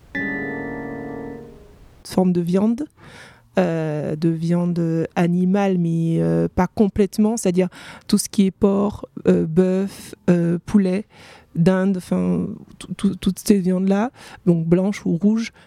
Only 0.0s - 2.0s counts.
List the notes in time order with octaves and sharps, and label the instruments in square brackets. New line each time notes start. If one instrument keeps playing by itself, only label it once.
[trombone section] A2 D3 A#3 [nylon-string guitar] G3 G#3 [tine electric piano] C#4 A6 B6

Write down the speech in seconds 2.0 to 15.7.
de formes de viande. Euh, de viande animale, mais euh, pas complètement, c'est-à-dire tout ce qui est porc, euh, bœuf, poulet, dinde, enfin toutes ces viandes-là, donc blanches ou rouges,